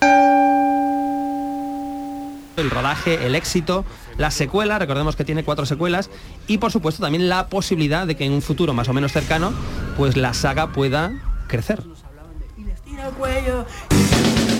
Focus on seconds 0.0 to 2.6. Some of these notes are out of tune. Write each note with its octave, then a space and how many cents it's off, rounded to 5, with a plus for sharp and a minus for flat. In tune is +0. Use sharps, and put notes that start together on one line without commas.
C#4 +45 G5 +20